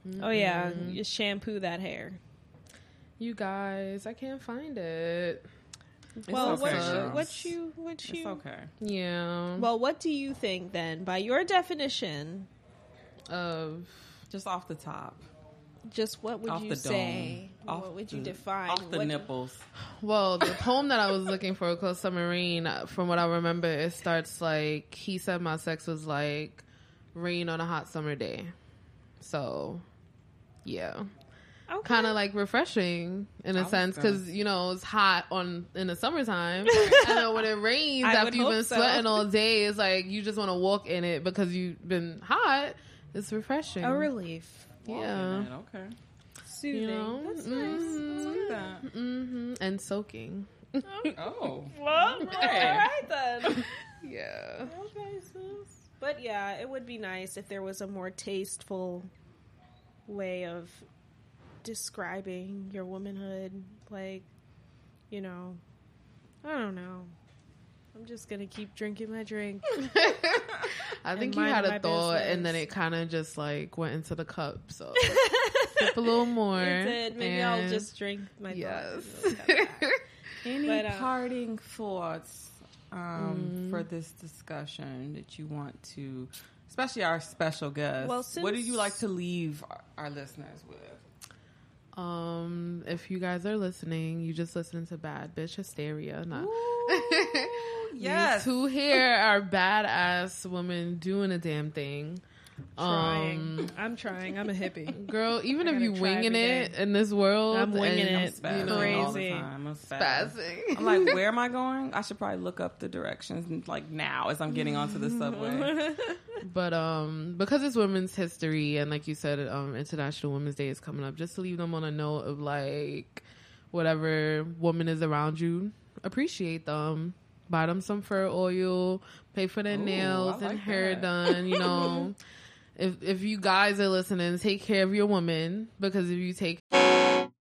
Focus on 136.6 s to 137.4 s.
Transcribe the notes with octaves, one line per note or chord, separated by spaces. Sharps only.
G#2 B2 F#3 C#4